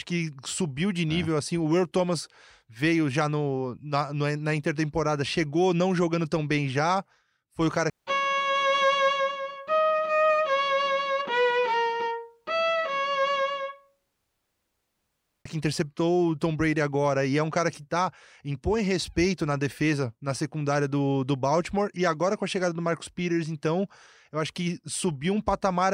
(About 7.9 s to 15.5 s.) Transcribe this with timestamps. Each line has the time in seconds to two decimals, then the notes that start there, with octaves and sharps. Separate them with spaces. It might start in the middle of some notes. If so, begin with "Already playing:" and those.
8.08 C#5
9.68 D#5
10.08 D#5
10.48 C#5
11.28 B4
11.68 A#4
12.48 E5
12.88 C#5